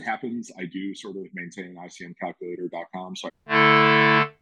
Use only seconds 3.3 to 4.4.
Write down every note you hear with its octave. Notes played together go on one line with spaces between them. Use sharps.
D3 A3 E4 A4